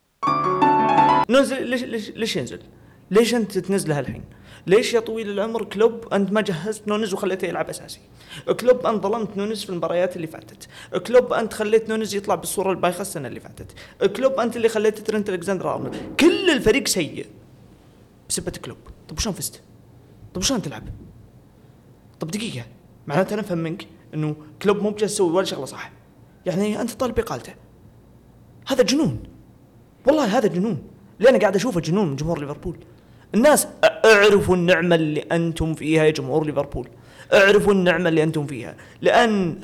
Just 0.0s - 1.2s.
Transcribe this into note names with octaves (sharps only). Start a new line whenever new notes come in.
C#6
D2 D6
F#3 C#6
D3 A5
A3
G#5
D2 A5
B5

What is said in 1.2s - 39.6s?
نزل ليش ليش, ليش ينزل؟ ليش أنت تنزله الحين؟ ليش يا طويل العمر كلوب أنت ما جهزت نونز وخليته يلعب أساسي؟ كلوب أنت ظلمت نونز في المباريات اللي فاتت، كلوب أنت خليت نونز يطلع بالصورة البايخة السنة اللي فاتت، كلوب أنت اللي خليت ترنت ألكسندر أرنولد، كل الفريق سيء بسبة كلوب، طب وشلون فزت؟ طب وشلون تلعب؟ طب دقيقة. معناته أنا افهم منك إنه كلوب مو بجالس يسوي ولا شغلة صح. يعني أنت طالب اقالته هذا جنون. والله هذا جنون. اللي أنا قاعد أشوفه جنون من جمهور ليفربول. الناس أعرفوا النعمة اللي أنتم فيها يا جمهور ليفربول أعرفوا النعمة اللي أنتم فيها لأن